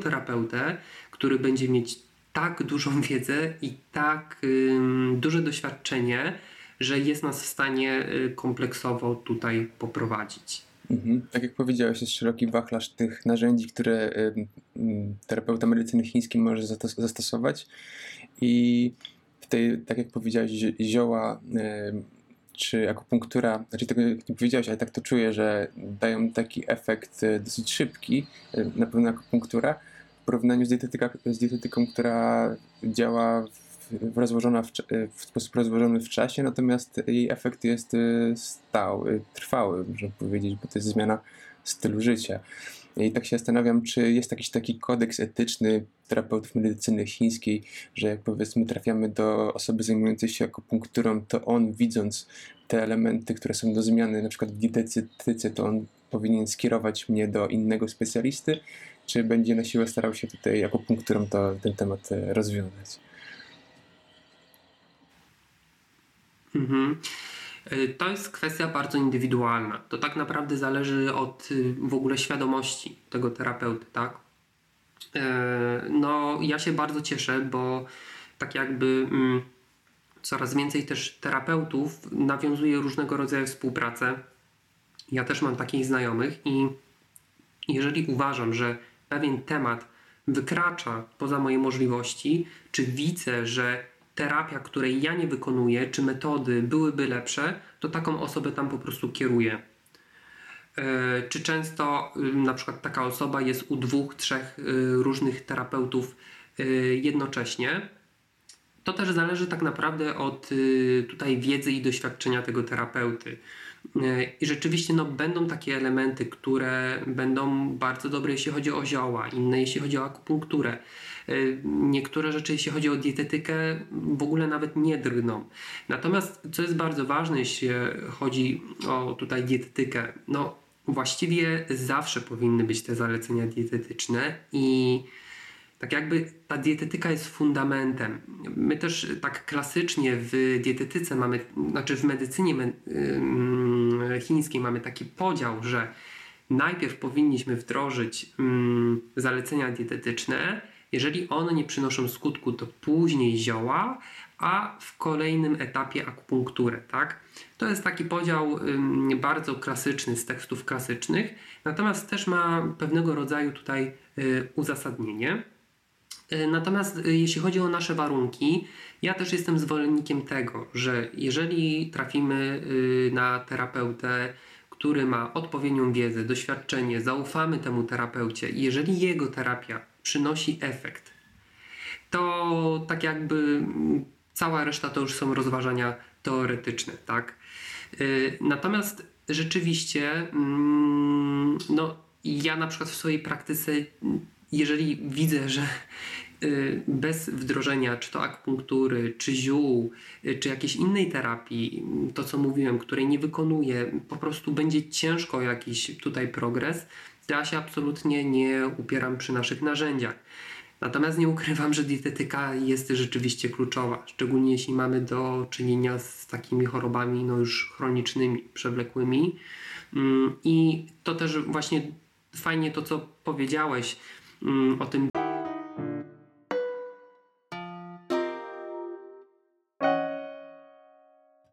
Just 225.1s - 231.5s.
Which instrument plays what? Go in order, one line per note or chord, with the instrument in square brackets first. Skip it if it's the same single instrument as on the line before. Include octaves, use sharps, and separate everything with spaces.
[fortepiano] D#3 G4 E5 [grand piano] E4 F#5
[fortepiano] D#4
[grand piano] A#2 D3
[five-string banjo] B4
[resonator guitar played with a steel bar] F3
[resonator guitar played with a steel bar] C4 G4 A#4 [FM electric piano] F4 D#5 A#5
[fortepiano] C#4 C#5 D#5 F#5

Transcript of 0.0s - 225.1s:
terapeutę, który będzie mieć tak dużą wiedzę i tak duże doświadczenie, że jest nas w stanie y, kompleksowo tutaj poprowadzić. Mhm. Tak jak powiedziałeś, jest szeroki wachlarz tych narzędzi, które terapeuta medycyny chińskiej może zastosować i tej, tak jak powiedziałeś, zioła czy akupunktura, znaczy tego nie powiedziałeś, ale tak to czuję, że dają taki efekt e, dosyć szybki, e, na pewno akupunktura, w porównaniu z, dietetyka, z dietetyką, która działa w, rozłożona w, e, w, sposób rozłożony w czasie, natomiast jej efekt jest stały, trwały, można powiedzieć, bo to jest zmiana stylu życia. I tak się zastanawiam, czy jest jakiś taki kodeks etyczny terapeutów medycyny chińskiej, że jak powiedzmy trafiamy do osoby zajmującej się akupunkturą, to on widząc te elementy, które są do zmiany, na przykład w dietetyce, to on powinien skierować mnie do innego specjalisty, czy będzie na siłę starał się tutaj akupunkturą to, ten temat e, rozwiązać? Mhm. To jest kwestia bardzo indywidualna. To tak naprawdę zależy od y, w ogóle świadomości tego terapeuty, tak? E, no, ja się bardzo cieszę, bo tak jakby mm, coraz więcej też terapeutów nawiązuje różnego rodzaju współpracę. Ja też mam takich znajomych i jeżeli uważam, że pewien temat wykracza poza moje możliwości, czy widzę, że terapia, której ja nie wykonuję, czy metody byłyby lepsze, to taką osobę tam po prostu kieruję. czy często na przykład taka osoba jest u dwóch, trzech różnych terapeutów jednocześnie. To też zależy tak naprawdę od tutaj wiedzy i doświadczenia tego terapeuty. I rzeczywiście no, będą takie elementy, które będą bardzo dobre, jeśli chodzi o zioła, inne jeśli chodzi o akupunkturę. Niektóre rzeczy, jeśli chodzi o dietetykę, w ogóle nawet nie drgną. Natomiast, co jest bardzo ważne, jeśli chodzi o tutaj dietetykę, no właściwie zawsze powinny być te zalecenia dietetyczne i tak jakby ta dietetyka jest fundamentem. My też tak klasycznie w dietetyce mamy, znaczy w medycynie chińskiej mamy taki podział, że najpierw powinniśmy wdrożyć zalecenia dietetyczne, jeżeli one nie przynoszą skutku, to później zioła, a w kolejnym etapie akupunkturę, tak? To jest taki podział bardzo klasyczny z tekstów klasycznych, natomiast też ma pewnego rodzaju tutaj y, uzasadnienie. Y, natomiast y, jeśli chodzi o nasze warunki, ja też jestem zwolennikiem tego, że jeżeli trafimy na terapeutę, który ma odpowiednią wiedzę, doświadczenie, zaufamy temu terapeucie jeżeli jego terapia przynosi efekt, to tak jakby cała reszta to już są rozważania teoretyczne, tak? Y, natomiast rzeczywiście, mm, no, ja na przykład w swojej praktyce, jeżeli widzę, że y, bez wdrożenia czy to akupunktury, czy ziół, y, czy jakiejś innej terapii, to co mówiłem, której nie wykonuję, po prostu będzie ciężko jakiś tutaj progres, ja się absolutnie nie upieram przy naszych narzędziach. Natomiast nie ukrywam, że dietetyka jest rzeczywiście kluczowa, szczególnie jeśli mamy do czynienia z takimi chorobami no już chronicznymi, przewlekłymi. Mm, I to też właśnie fajnie to, co powiedziałeś mm, o tym